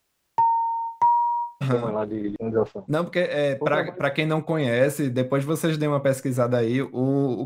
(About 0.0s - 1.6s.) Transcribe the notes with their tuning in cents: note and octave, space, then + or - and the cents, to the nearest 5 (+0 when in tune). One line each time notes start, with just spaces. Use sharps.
A#5 -25
A#5 +35